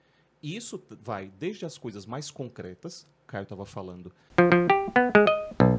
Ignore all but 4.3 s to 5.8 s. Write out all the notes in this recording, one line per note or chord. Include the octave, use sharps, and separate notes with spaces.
F3
F3
G4
B3
G#3
D#5
B1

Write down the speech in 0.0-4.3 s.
E isso vai desde as coisas mais concretas, Caio estava falando,